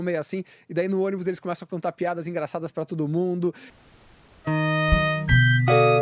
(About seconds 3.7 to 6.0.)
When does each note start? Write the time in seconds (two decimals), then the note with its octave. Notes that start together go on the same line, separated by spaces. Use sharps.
4.47 D#3 D#5
4.92 F#3
5.29 B2 D3 G6 B6
5.68 F#4 A4 D5 F5 D#6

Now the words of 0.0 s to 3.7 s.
meio assim, e daí no ônibus eles começam a contar piadas engraçadas para todo mundo.